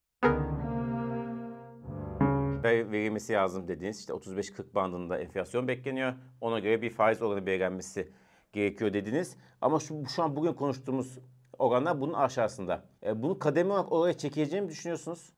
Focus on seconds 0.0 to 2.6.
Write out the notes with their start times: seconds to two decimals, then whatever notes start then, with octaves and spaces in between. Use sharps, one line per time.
0.23 C#2 D3 D#3 B3 G#4 A#4
0.59 C3 A#3
1.84 D2 G2
2.21 C#3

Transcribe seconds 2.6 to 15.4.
ver, verilmesi lazım dediğiniz işte 35-40 bandında enflasyon bekleniyor. Ona göre bir faiz oranı belirlenmesi gerekiyor dediniz. Ama şu, şu an bugün konuştuğumuz oranlar bunun aşağısında. E, bunu kademe olarak oraya çekeceğimi düşünüyorsunuz?